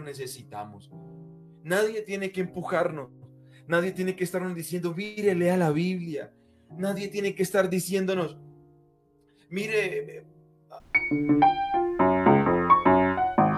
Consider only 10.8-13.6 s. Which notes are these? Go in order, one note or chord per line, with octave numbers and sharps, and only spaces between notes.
C#7
D3
D3
G5
F4
F#2
C#2
F2
C#6
F#2
F#5
G#1